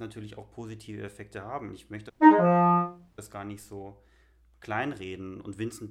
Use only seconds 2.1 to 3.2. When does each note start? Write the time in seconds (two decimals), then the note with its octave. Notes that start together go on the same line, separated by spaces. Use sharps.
2.20 D#4
2.30 G#3
2.39 F3